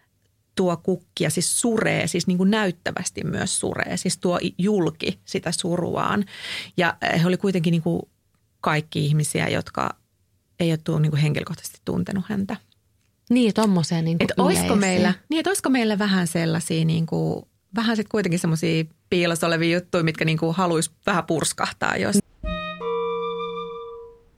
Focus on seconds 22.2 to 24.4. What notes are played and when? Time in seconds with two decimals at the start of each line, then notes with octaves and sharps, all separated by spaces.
22.44 F3 D#5
22.80 A#4 B5 C#6 D6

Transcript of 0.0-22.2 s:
tuo kukkia, siis suree, siis niin kuin näyttävästi myös suree, siis tuo julki sitä suruaan. Ja he oli kuitenkin niin kuin kaikki ihmisiä, jotka ei ole tuu, niin kuin henkilökohtaisesti tuntenut häntä. Niin, tommoisia niin kuin olisiko meillä, niin, että olisiko meillä vähän sellaisia niin kuin, vähän sitten kuitenkin semmoisia piilossa olevia juttuja, mitkä niin kuin haluaisi vähän purskahtaa jostain.